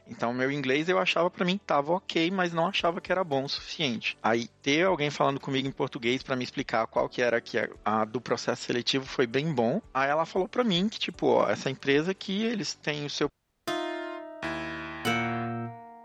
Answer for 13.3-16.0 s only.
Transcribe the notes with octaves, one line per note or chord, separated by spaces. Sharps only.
D#4 F4 E5
D#2 E4
A#2 A#3 F#5 E6 G6